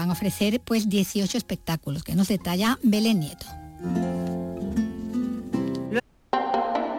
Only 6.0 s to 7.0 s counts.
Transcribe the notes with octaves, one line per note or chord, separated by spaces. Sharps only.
C4
A#3
D4 E4